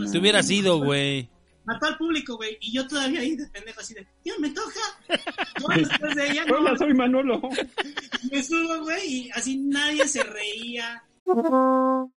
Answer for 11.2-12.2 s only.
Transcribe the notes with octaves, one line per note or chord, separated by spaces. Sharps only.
F#4
A#3
E4
C4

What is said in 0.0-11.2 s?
No. Te hubiera sido, güey. Mató al público, güey. Y yo todavía ahí de pendejo así de, ya me toca. Yo después de ella, no, Hola, soy Manolo. me subo, güey, y así nadie se reía.